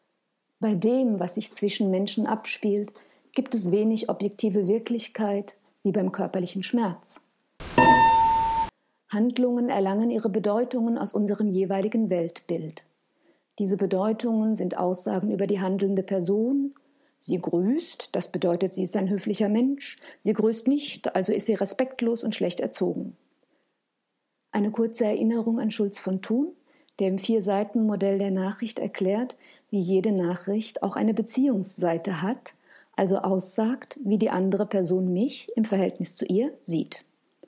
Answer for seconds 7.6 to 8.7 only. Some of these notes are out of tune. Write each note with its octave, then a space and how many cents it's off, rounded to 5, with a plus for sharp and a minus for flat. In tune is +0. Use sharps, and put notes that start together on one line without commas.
A5 +45